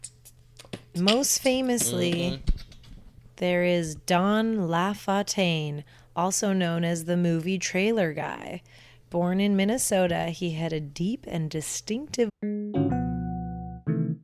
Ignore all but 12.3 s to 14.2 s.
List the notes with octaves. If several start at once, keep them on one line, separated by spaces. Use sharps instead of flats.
G#3
G#2 D3 D#3 C#4 F4 F#4
C#2 B2 F3 B3 F#5
C3 D#3 E3 A3